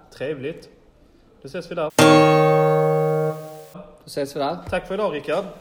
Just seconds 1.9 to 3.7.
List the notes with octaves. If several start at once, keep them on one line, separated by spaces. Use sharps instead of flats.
D#3 C#5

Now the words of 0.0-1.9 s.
Trevligt. Då ses vi där.